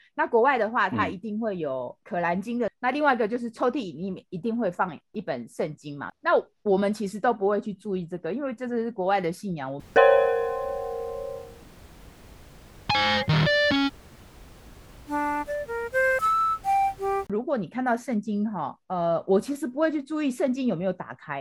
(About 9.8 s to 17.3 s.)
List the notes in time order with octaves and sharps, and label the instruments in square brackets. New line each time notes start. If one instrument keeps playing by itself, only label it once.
[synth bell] A#4 C5 C#5 F#5 G5 C6
[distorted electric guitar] C5 G#5
D#3 G3
D5
C#4
[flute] D4
D5
A#4
C5
E6
G5
G4